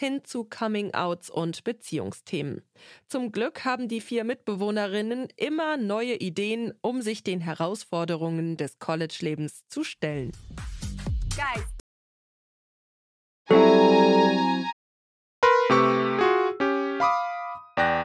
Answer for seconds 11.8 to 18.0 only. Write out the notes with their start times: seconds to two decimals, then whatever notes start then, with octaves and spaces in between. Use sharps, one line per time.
13.51 F#3 G3 C4 E4 A4 G#5 A#5
15.43 A#4 B4 B5 C6
15.70 C3 A3 G4 B4 C#6 E6
16.19 F4 F#4 G#4
16.60 C#4 G4
17.00 F5 B5 D6 D#6
17.77 E2 D5 G5 F#6 A#6